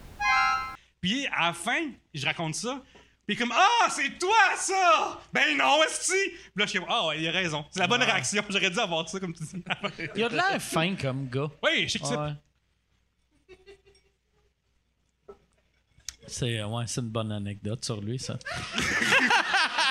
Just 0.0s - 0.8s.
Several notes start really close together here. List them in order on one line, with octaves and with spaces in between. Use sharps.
G#5 C6 G5 E6 F6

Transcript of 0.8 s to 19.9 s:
Puis à la fin, je raconte ça. Puis comme Ah, c'est toi ça! Ben non, est-ce Puis là, je suis comme Ah, ouais, il a raison. C'est la bonne réaction. J'aurais dû avoir ça comme tu dis. Il a de l'air fin comme gars. oui, je sais que c'est. Ouais. Une bonne anecdote sur lui, ça.